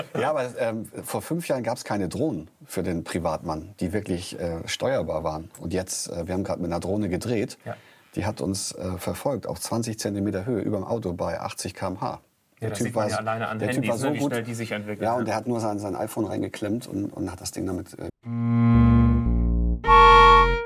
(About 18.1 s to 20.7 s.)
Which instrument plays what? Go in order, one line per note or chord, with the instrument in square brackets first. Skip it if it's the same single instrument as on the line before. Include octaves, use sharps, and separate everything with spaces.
[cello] A#2
[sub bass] C#2
A#1
[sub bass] F1 [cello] A#4 [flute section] A5 C#6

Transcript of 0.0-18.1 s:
Ja, aber ähm, vor fünf Jahren gab es keine Drohnen für den Privatmann, die wirklich äh, steuerbar waren. Und jetzt, äh, wir haben gerade mit einer Drohne gedreht, Ja. die hat uns äh, verfolgt auf 20 Zentimeter Höhe über dem Auto bei 80 km/h. Ja, das sieht man ja alleine an der Typ Handys, war so ne, wie gut. schnell die sich entwickeln, Ja, ne? und der hat nur sein, sein iPhone reingeklemmt und, und hat das Ding damit äh,